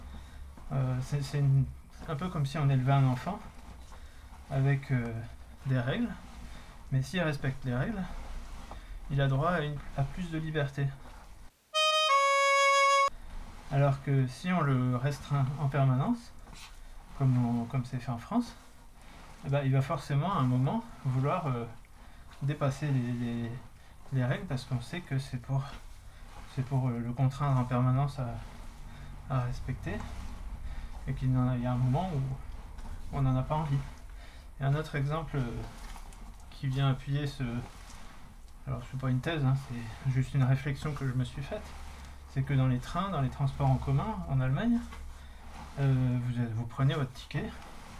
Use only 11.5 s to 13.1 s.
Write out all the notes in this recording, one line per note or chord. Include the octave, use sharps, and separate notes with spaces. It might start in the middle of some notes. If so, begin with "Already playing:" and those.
D#5
D#5
C#5